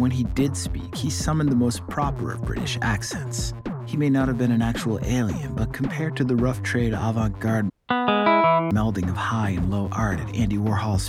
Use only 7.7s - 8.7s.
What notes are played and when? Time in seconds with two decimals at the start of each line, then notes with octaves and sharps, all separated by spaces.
7.90 B3
8.08 G#3
8.26 E4
8.44 E3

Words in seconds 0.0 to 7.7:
when he did speak, he summoned the most proper of British accents. He may not have been an actual alien, but compared to the rough trade avant garde